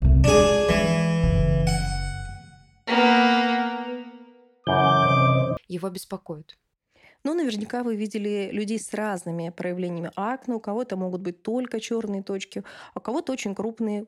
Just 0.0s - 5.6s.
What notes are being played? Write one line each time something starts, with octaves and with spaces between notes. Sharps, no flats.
C2 A3
G#3 D4 F4 G#4
E3 G#3 D#4
F#1 C#3
F#5
A#3 B3
F#2 C#3 E3 D6 G6
C3 C5 D#5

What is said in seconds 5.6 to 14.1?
его беспокоят. Ну, наверняка вы видели людей с разными проявлениями акне. У кого-то могут быть только черные точки, а у кого-то очень крупные